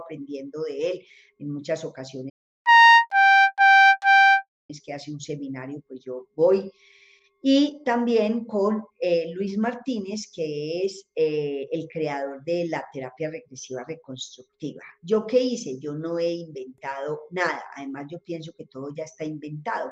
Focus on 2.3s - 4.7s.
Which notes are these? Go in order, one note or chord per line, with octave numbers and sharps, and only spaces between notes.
A#5
G5
G5
G5